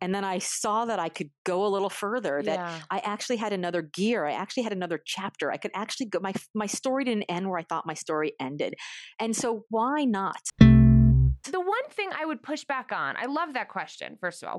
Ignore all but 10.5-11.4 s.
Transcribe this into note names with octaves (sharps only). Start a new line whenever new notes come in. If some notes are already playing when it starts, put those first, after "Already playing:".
C2 C3 A3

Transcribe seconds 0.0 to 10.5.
And then I saw that I could go a little further, that Yeah. I actually had another gear. I actually had another chapter. I could actually go, my, my story didn't end where I thought my story ended. And so why not?